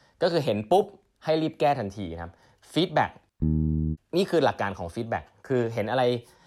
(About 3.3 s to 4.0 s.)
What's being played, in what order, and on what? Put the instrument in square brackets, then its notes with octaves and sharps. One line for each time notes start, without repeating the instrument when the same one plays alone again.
[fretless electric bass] D#2